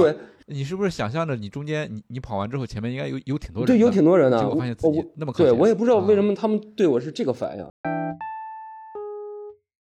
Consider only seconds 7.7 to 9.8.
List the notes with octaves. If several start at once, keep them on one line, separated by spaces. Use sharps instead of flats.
E3 D4 E5 G5
A5
G#4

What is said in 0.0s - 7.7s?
对你是不是想象着你中间你你跑完之后，前面应该有有挺多人？对，有挺多人的。结我果发现自己那么靠前我也不知道为什啊么他们对我是这个反应。